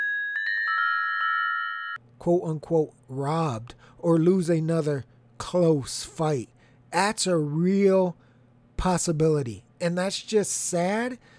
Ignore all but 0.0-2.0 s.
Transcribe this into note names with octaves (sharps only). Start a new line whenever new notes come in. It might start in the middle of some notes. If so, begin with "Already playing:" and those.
Already playing: G#6
A6
A#6
A6
E6
F6
E6